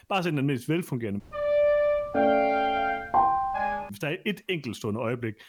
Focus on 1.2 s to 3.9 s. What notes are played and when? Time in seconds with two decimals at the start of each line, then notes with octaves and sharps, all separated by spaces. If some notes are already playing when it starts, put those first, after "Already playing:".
1.33 D5
2.14 A3 C#4 D5 F5 G5
3.14 G5 C6
3.54 G#3 D4 G#5